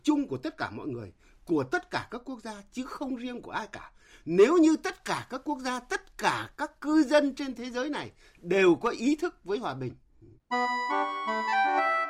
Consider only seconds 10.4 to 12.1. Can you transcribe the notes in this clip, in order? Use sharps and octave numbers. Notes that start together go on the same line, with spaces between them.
B3 B5
D4 G4 C#6
A3 B5
A5
G5
D4 F#4
E5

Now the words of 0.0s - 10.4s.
chung của tất cả mọi người của tất cả các quốc gia chứ không riêng của ai cả nếu như tất cả các quốc gia tất cả các cư dân trên thế giới này đều có ý thức với hòa bình